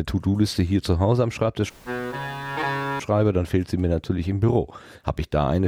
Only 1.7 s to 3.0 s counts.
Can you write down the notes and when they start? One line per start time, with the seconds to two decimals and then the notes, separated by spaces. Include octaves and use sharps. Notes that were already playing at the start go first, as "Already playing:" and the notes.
1.87 B2
2.13 C#3
2.57 D#3
2.63 C#3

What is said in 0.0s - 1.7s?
To-Do-Liste hier zu Hause am Schreibtisch